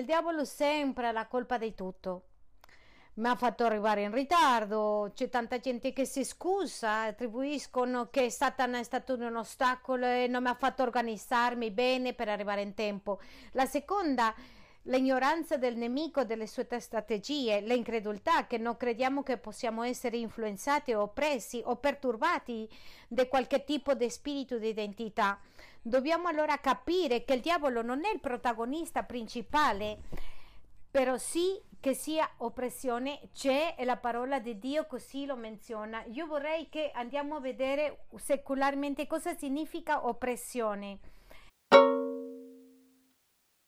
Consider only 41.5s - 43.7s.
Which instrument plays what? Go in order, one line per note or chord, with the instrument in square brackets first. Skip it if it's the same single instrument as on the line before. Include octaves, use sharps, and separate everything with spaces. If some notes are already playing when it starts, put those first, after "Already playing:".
[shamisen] C4 A#4 C#5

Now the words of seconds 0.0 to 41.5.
Il diavolo sempre ha la colpa di tutto mi ha fatto arrivare in ritardo, c'è tanta gente che si scusa, attribuiscono che Satana è stato un ostacolo e non mi ha fatto organizzarmi bene per arrivare in tempo. La seconda, l'ignoranza del nemico, delle sue strategie, l'incredulità, che non crediamo che possiamo essere influenzati o oppressi o perturbati da qualche tipo di spirito di identità. Dobbiamo allora capire che il diavolo non è il protagonista principale, però sì che sia oppressione c'è e la parola di Dio così lo menziona. Io vorrei che andiamo a vedere secolarmente cosa significa oppressione.